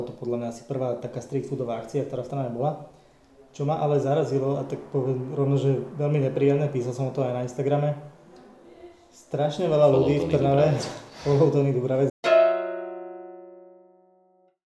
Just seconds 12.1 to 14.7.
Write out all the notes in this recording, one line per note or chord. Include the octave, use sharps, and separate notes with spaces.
F#3 F4 F#4 C#5 D#5 E5